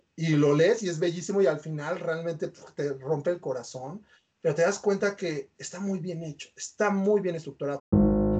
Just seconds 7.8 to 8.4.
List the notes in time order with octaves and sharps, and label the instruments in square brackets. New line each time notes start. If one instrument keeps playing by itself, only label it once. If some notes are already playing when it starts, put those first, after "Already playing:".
[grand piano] G#1